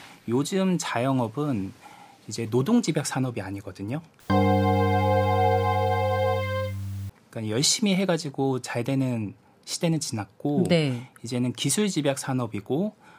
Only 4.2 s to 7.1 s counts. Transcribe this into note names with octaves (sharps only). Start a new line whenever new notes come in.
G2 A#4 C5 F#5 G#5